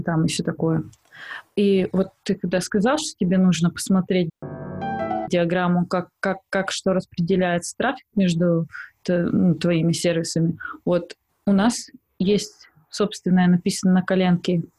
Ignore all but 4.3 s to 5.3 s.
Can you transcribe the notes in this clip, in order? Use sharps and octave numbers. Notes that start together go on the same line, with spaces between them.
G1
F#2
A3 G5
C2 E5
F#5